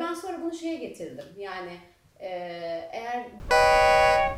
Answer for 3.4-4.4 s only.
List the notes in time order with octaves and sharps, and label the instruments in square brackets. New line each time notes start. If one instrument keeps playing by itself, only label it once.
[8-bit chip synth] B4 [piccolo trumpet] C#5 [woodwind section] D#5 [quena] G5